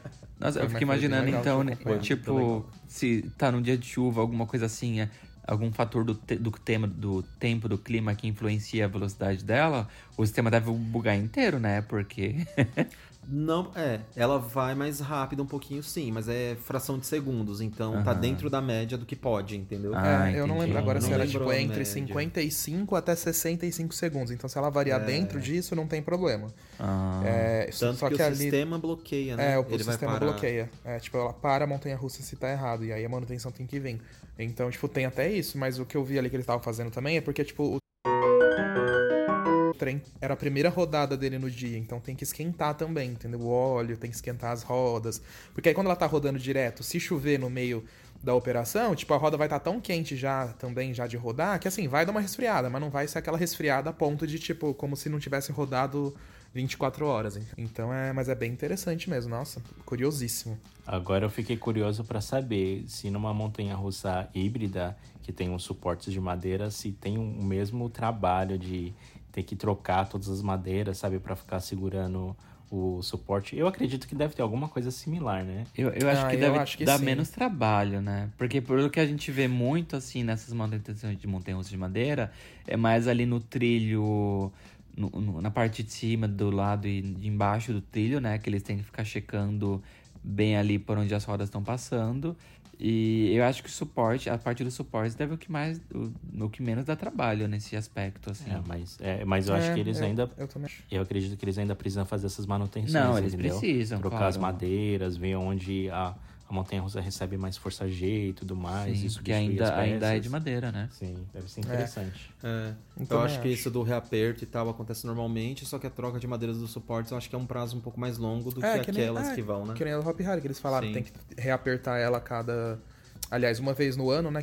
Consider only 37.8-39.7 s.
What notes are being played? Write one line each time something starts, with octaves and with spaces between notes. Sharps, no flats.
B2 A#5
B3 C6
D#4 F#6
G6
G3 G#6
B2 G6
G6
B3 F#6
D#4
G3 C#6
E3 B5